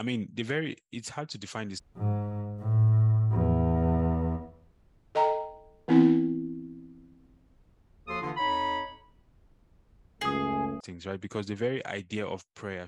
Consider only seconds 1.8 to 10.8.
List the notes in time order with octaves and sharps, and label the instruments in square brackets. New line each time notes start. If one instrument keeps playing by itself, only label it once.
[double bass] G#2
A2
E2
[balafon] A4 D#5 G5 A#5
E3 B3 C4 E4
[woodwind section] D#2 F3 F#4 A4 C6 D#6
D3 E3 A#3 D4 F4
F2 D#4 C#5 B5
[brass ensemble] C#2 F#2 A3 [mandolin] G#4 [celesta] D#6 C7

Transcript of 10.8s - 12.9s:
things, right? Because the very idea of prayer